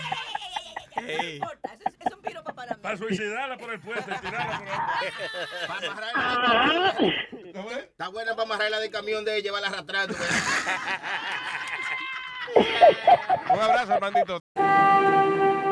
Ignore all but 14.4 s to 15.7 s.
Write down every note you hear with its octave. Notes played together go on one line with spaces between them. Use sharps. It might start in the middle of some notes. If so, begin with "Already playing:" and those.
G4
G4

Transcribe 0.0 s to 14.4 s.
Para suicidarla por el puente, tirarla por el Está buena para amarrarla del camión de ella, llevarla arrastrando. Un abrazo, Armandito.